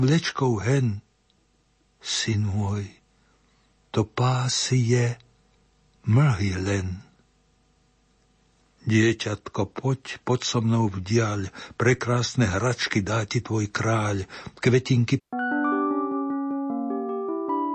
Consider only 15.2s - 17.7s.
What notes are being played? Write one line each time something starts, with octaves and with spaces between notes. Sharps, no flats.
B3
F#6
D4
D6
G4
C#4
C#4
C#4
C#4
A#3
G4
G4
E4
D4 B5